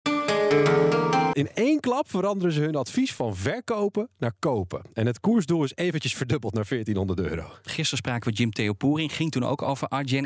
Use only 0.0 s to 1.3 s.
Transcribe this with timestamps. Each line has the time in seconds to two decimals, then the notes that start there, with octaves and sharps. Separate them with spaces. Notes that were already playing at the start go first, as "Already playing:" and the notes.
0.06 D4
0.28 G#3
0.51 D3
0.66 E2
0.92 A#3
1.13 C4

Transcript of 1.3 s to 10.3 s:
In één klap veranderen ze hun advies van verkopen naar kopen. En het koersdoel is eventjes verdubbeld naar 1400 1200 euro. Gisteren spraken we Jim Theopoering, ging toen ook over Arjen.